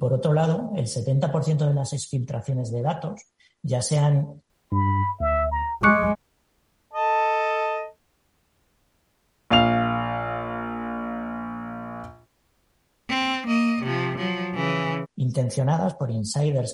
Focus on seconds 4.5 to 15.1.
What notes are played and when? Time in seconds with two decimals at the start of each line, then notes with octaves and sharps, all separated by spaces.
4.72 G2 B5
5.20 D2 E5
5.51 A#5
5.83 G#3 G#4 C#6 D6 F#6 C#7
6.94 A4 D#5 A5
9.50 A#1 F5 F7
13.09 C4
13.47 A#3 D#5
13.83 C3 F3
14.17 F3 F#3
14.55 C#3 E3